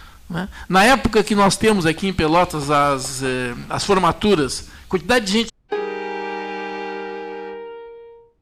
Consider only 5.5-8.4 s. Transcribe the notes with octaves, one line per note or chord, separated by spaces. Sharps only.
G3 D#4 G4 G#4 A#4 G#5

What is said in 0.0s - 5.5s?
né? Na época que nós temos aqui em Pelotas as, eh, as formaturas, quantidade de gente